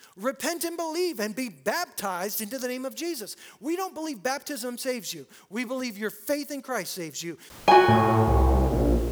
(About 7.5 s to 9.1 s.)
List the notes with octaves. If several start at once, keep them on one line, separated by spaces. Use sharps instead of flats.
F#4 G#5
A2
C2
A#1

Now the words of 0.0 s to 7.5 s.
Repent and believe and be baptized into the name of Jesus. We don't believe baptism saves you. We believe your faith in Christ saves you.